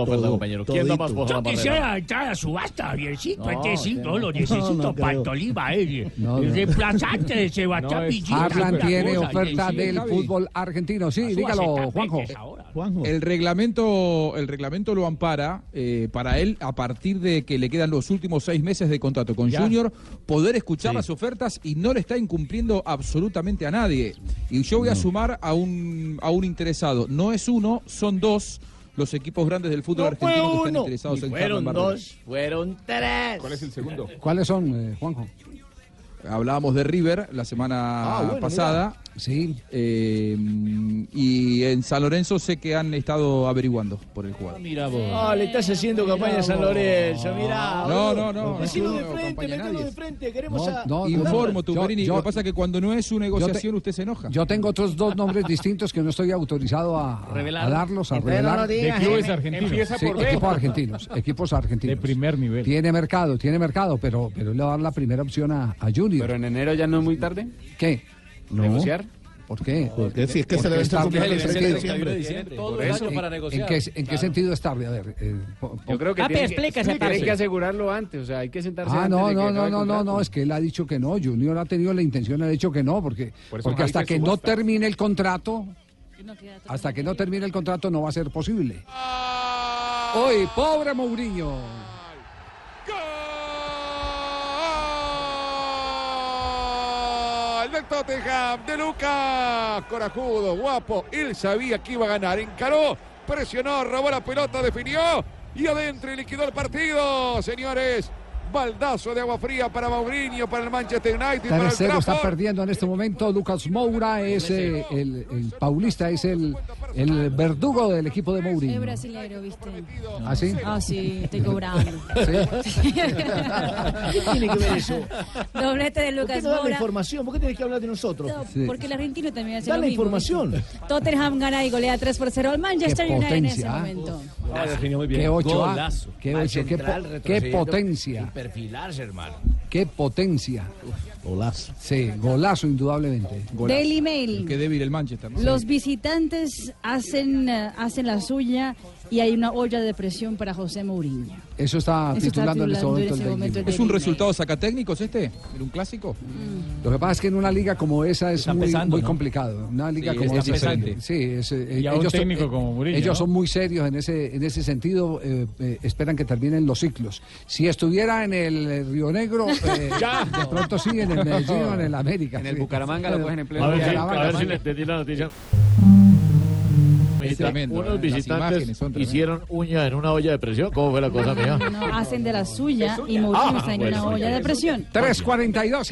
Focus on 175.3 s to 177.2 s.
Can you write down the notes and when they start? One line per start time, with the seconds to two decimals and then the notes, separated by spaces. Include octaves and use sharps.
175.53 G#2
175.78 G#3
175.82 G3
176.12 D#3
176.29 D3
176.41 D#3
176.65 D#3
176.70 D3
177.00 D#3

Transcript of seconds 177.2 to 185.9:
Es tremendo, Unos ¿eh? Visitantes hicieron uña en una olla de presión. ¿Cómo fue la cosa mía? No, hacen de la suya y Mourinho Ah, está en bueno, una olla de presión. 3.42